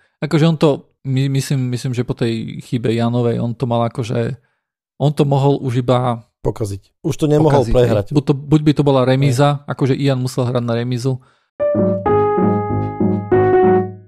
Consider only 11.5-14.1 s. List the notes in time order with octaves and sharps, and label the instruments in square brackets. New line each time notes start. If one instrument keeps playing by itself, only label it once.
[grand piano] D5
G#2 F#3 D5
G#1 G#4
G#2 F#3
G#1
G#2 F#3
G#1 F#4
F#4
G#2 F#3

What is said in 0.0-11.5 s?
akože on to, my, myslím, myslím, že po tej chybe Janovej, on to mal akože, on to mohol už iba pokaziť. Už to nemohol pokaziť, prehrať. Buď, to, buď by to bola remíza, akože Ian musel hrať na remízu,